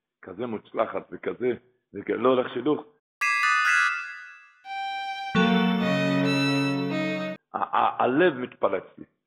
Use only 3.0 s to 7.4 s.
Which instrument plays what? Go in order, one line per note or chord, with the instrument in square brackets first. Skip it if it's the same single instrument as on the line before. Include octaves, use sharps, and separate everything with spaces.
[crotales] D6 G#6 B6 C7 D#7 E7
D6 D#6 F#6 A6
F6 F#6 G#6 B6 C7 E7
[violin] G5
[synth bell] F#3 A4 [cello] A#3
[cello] C#3 [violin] D#5
[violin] E6
D#4